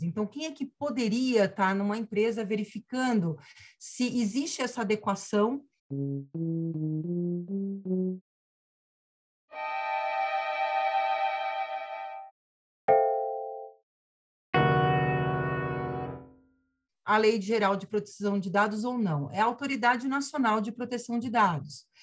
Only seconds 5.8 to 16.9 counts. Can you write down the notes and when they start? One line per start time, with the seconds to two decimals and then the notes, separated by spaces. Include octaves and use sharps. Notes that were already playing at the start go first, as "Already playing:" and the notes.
5.91 C#3
6.35 E3
6.74 D#3
7.04 F3
7.49 G3
7.86 F#3
9.55 D#5 E5 G5 A5
12.88 A4 C5 E5 F5 G5
14.54 F1 D2 F#4 A#4